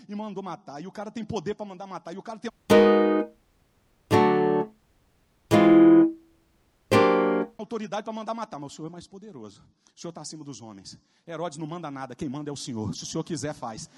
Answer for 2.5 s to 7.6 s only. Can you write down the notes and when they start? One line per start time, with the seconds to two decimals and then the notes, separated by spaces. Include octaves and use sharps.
2.70 G#3 B3 D#4 F#4 A#4
4.11 D3 F#3 A3 D4 F#4
5.51 E3 G#3 C4 F4
6.92 F#3 A#3 D4 G4 C5